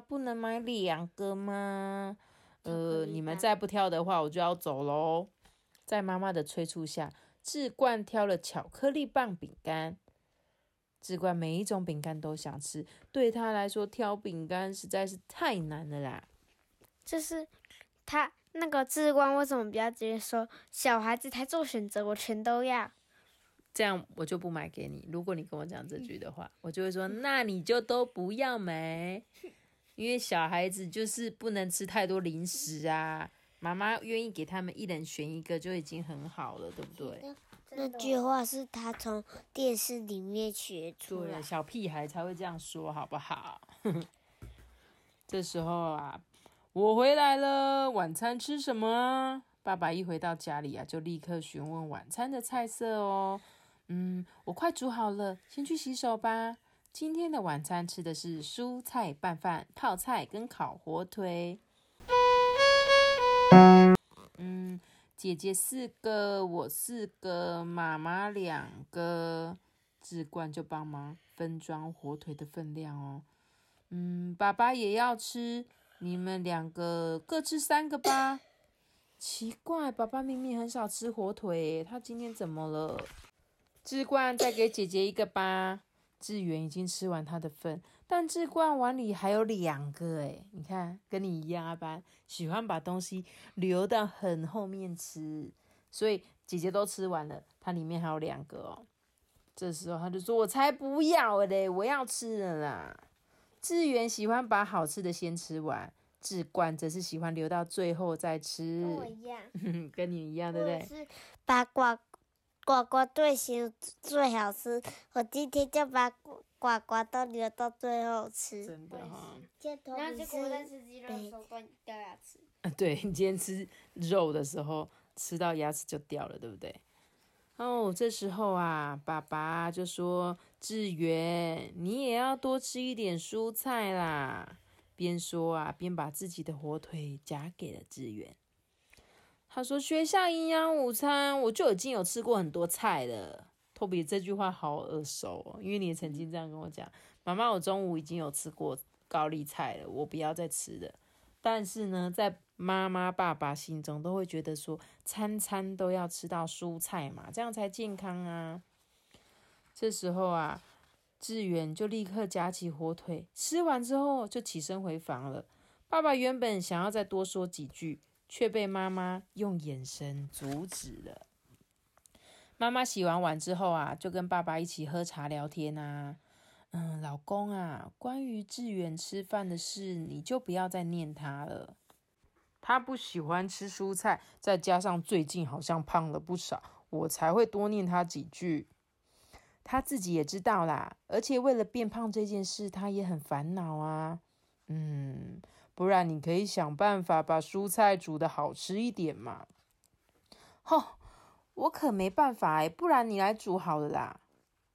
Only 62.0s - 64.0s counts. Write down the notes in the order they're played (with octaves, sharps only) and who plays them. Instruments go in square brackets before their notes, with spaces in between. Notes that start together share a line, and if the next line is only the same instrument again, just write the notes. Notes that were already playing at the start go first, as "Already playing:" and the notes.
[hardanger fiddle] B4
C#5
C#5
B4
[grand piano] F#3 [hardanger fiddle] C#5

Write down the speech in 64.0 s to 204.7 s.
嗯，姐姐四个，我四个，妈妈两个，志冠就帮忙分装火腿的分量哦。嗯，爸爸也要吃，你们两个各吃三个吧。奇怪，爸爸明明很少吃火腿，他今天怎么了？志冠，再给姐姐一个吧。志远已经吃完他的份，但志冠碗里还有两个诶你看，跟你一样，阿班喜欢把东西留到很后面吃，所以姐姐都吃完了，它里面还有两个哦。这时候他就说：“我才不要嘞，我要吃了啦。”志远喜欢把好吃的先吃完，志冠则是喜欢留到最后再吃。跟我一样，跟你一样，对不对？是八卦。呱呱最新最好吃，我今天就把呱呱都留到最后吃。真的哈。然后结果在吃鸡肉的时候掉牙齿。啊，对你今天吃肉的时候吃到牙齿就掉了，对不对？哦，这时候啊，爸爸就说：“志远，你也要多吃一点蔬菜啦。”边说啊，边把自己的火腿夹给了志远。他说：“学校营养午餐，我就已经有吃过很多菜了。”托比这句话好耳熟哦，因为你也曾经这样跟我讲：“妈妈，我中午已经有吃过高丽菜了，我不要再吃了。”但是呢，在妈妈、爸爸心中都会觉得说，餐餐都要吃到蔬菜嘛，这样才健康啊。这时候啊，志远就立刻夹起火腿，吃完之后就起身回房了。爸爸原本想要再多说几句。却被妈妈用眼神阻止了。妈妈洗完碗之后啊，就跟爸爸一起喝茶聊天啊。嗯，老公啊，关于志远吃饭的事，你就不要再念他了。他不喜欢吃蔬菜，再加上最近好像胖了不少，我才会多念他几句。他自己也知道啦，而且为了变胖这件事，他也很烦恼啊。嗯。不然你可以想办法把蔬菜煮的好吃一点嘛。吼，我可没办法哎，不然你来煮好了啦。